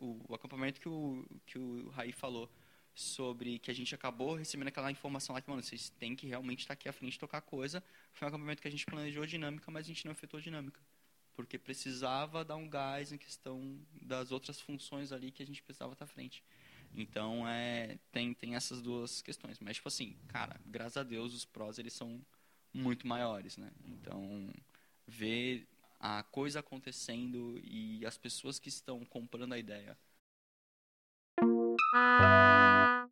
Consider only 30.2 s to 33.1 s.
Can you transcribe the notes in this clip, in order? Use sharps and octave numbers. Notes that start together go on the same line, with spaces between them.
A#3 F4
D#6 E6
B3
G2 E5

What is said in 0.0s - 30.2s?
O, o acampamento que o, que o Raí falou sobre que a gente acabou recebendo aquela informação lá que, mano, vocês têm que realmente estar aqui à frente tocar coisa. Foi um acampamento que a gente planejou dinâmica, mas a gente não efetuou dinâmica. Porque precisava dar um gás em questão das outras funções ali que a gente precisava estar à frente. Então, é, tem, tem essas duas questões. Mas, tipo assim, cara, graças a Deus, os prós, eles são muito maiores, né? Então, ver a coisa acontecendo e as pessoas que estão comprando a ideia